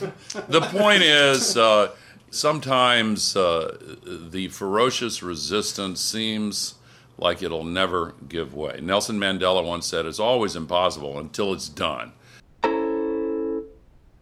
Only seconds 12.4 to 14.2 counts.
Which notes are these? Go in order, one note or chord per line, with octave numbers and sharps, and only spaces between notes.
C#4 E4 A4 C5 A#5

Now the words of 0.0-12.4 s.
the point is, uh, sometimes uh, the ferocious resistance seems like it'll never give way. Nelson Mandela once said, "It's always impossible until it's done."